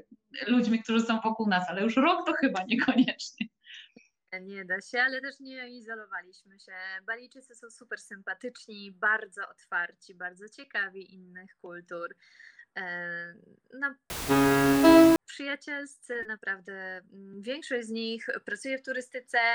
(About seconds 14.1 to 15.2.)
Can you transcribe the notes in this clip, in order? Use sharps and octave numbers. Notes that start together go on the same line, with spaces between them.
C#3
E4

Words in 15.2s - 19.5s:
przyjacielscy naprawdę mm, większość z nich pracuje w turystyce